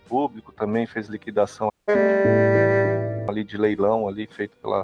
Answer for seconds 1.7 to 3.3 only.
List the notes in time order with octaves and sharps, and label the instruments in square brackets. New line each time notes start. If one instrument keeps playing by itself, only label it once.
[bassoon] G#3
[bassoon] G3 [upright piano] A3
[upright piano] A2
E3
E3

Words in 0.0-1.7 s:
público, também fez liquidação